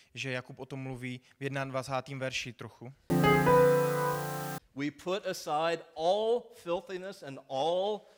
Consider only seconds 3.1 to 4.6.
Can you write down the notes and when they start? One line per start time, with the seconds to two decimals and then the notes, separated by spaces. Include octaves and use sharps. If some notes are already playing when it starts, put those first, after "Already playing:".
Already playing: D3 F3 C4
3.24 G#4
3.46 B4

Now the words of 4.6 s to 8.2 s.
We put aside all filthiness and all